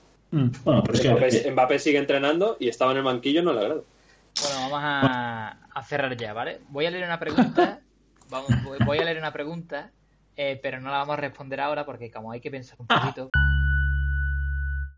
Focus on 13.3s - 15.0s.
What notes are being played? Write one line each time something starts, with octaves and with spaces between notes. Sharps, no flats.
C#2 F#6